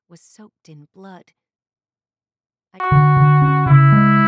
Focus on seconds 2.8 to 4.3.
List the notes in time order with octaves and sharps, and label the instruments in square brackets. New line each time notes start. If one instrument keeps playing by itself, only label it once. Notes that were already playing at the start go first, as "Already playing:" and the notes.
Already playing: [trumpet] F#4
[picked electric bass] D3
D3
C#4
[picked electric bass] C#3 [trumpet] E4
[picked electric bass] G#3